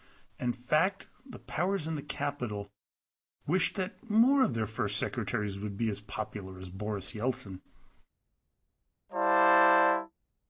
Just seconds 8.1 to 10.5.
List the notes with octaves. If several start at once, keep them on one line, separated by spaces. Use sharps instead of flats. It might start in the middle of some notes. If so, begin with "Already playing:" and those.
G3 E4 C5 D5 F5 A5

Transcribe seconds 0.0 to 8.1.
In fact, the powers in the capital wished that more of their first secretaries would be as popular as Boris Yeltsin.